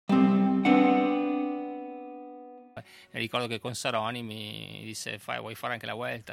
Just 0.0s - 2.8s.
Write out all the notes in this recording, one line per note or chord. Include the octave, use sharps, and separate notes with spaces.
G3 C4
B3 C4 D4 F#5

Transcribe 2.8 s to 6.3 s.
E ricordo che con Saroni mi disse: Fai, Vuoi fare anche la Vuelta?